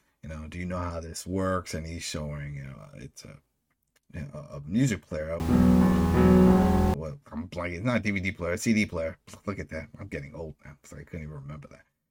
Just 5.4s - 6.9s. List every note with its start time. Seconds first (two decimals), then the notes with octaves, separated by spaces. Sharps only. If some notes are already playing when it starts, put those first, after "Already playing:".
Already playing: E2
5.49 B2 F#3
5.81 E2
6.14 B2 F#3
6.46 E1